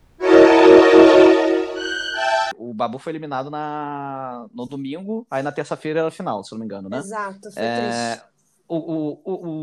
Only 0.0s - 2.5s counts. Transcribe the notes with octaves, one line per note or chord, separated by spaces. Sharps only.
E4 F#4 A#4 C#5 D#5 A5
F#6 G6
E5 G5 A5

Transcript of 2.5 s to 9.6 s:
O Babu foi eliminado na, no domingo, aí na terça-feira era a final, se não me engano, né? Exato, foi É, o, o,